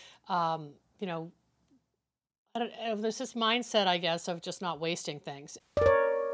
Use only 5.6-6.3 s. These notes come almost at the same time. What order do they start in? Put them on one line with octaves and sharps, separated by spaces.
D5 A#4 C#5